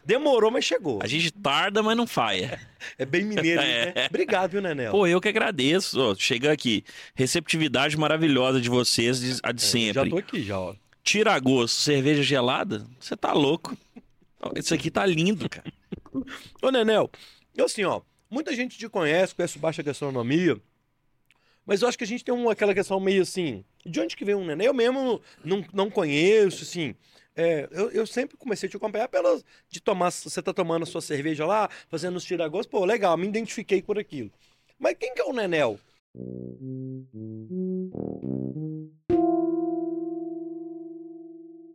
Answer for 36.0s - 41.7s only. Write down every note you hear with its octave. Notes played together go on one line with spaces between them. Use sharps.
B1
C3
A2
F#3
D#1
C2
D#3
E4 F4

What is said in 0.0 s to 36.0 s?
Demorou, mas chegou. A gente tarda, mas não falha. É bem mineiro, né? Obrigado, viu, Nenel? Pô, eu que agradeço. Ó, chega aqui. Receptividade maravilhosa de vocês, de- a de É, sempre. Já tô aqui, já, ó. Tira gosto, cerveja gelada? Você tá louco. Isso aqui tá lindo, cara. Ô, Nenel, eu assim, ó, muita gente te conhece, conhece Baixa Gastronomia, mas eu acho que a gente tem uma, aquela questão meio assim, de onde que vem um Nenel? Eu mesmo não, não conheço, assim, é, eu, eu sempre comecei a te acompanhar pelas, de tomar, você tá tomando a sua cerveja lá, fazendo os tiragostos, pô, legal, me identifiquei por aquilo. Mas quem que é o Nenel?